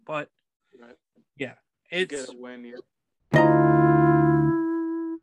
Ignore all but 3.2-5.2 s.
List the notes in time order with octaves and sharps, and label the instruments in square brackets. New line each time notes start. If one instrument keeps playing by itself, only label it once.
[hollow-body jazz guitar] D2 D#5 A#5 [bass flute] E4 [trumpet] F4